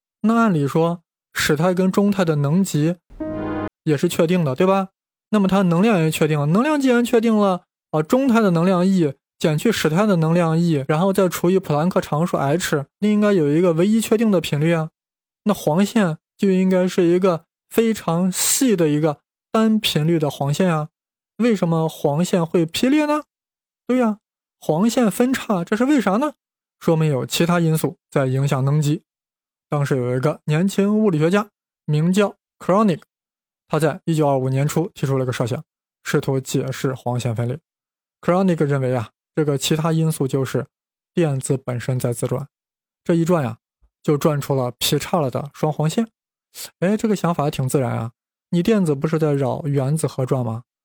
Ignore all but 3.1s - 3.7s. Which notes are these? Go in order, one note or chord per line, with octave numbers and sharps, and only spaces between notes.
G2 D#3 G#3 B3 D#4 F4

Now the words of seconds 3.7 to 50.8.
也是确定的，对吧？那么它能量也确定了，能量既然确定了啊，中态的能量 E。减去始态的能量 E，然后再除以普朗克常数 h，那应该有一个唯一确定的频率啊。那黄线就应该是一个非常细的一个单频率的黄线啊。为什么黄线会劈裂呢？对呀，黄线分叉，这是为啥呢？说明有其他因素在影响能级。当时有一个年轻物理学家 名叫 Kronig，他在1925年初提出了个设想，试图解释黄线分裂。Kronig 认为啊。这个其他因素就是电子本身在自转，这一转呀，就转出了劈叉了的双黄线。哎，这个想法挺自然啊！你电子不是在绕原子核转吗？